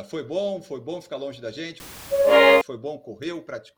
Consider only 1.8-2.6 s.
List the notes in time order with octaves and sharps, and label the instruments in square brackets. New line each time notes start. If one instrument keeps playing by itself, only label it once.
[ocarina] C#5
[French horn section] G#3 C#4 F4 A#4 [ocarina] D5
[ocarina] C#5